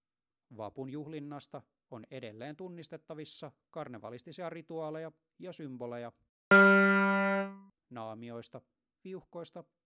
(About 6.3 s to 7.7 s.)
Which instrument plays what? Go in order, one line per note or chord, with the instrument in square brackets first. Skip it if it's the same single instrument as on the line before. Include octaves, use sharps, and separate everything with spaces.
[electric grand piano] G3 [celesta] F6